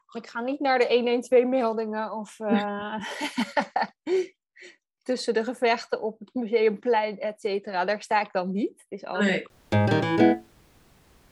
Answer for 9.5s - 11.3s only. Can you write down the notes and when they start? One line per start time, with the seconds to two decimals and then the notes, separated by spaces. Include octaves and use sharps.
9.72 G#2
9.87 D#3 G3
10.02 E3
10.18 G#3 B3 E4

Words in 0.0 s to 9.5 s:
ik ga niet naar de 112 meldingen of uh, tussen de gevechten op het museumplein, et cetera. Daar sta ik dan niet. Het is altijd